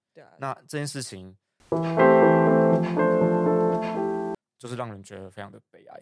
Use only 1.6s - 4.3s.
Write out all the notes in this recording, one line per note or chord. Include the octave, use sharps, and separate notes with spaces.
E3
A3 C4 G4 C5
E3
A3 C4 G4 C5
F3
A3 D4 A4 C5
F3
A3 D4 A4 C5
A3
E4 G4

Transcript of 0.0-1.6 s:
对啊，那这件事情